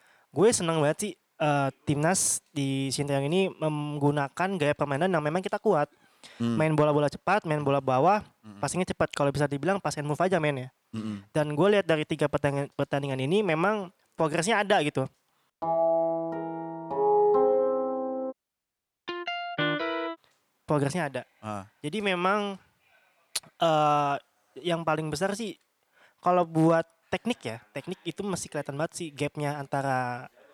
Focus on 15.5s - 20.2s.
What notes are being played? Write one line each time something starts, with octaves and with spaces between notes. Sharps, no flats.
E3
A#4
C#3
C4
F4
F5
D#3 D4 F4
E4 A#4 B4